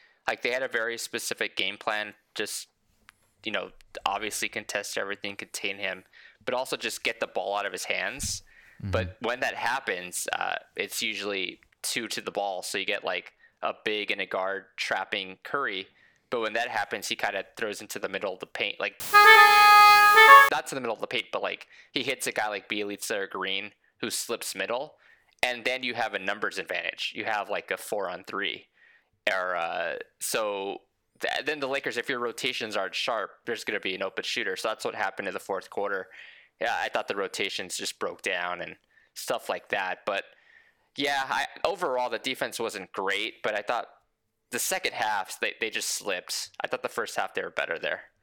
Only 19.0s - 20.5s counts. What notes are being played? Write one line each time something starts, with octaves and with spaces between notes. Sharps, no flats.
G#4
A4
G#4
A4
C#5